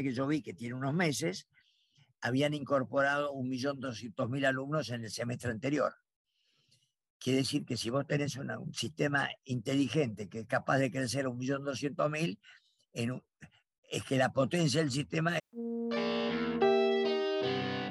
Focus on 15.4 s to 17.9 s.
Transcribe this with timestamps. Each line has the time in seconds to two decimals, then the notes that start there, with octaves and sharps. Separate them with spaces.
15.56 A#3
15.92 G#4 D5
16.29 E2
16.62 G4 E5
17.05 D#4
17.43 G2 C3 B3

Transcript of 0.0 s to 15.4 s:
que yo vi, que tiene unos meses, habían incorporado 1.200.000 alumnos en el semestre anterior. Quiere decir que si vos tenés un sistema inteligente que es capaz de crecer 1.200.000, es que la potencia del sistema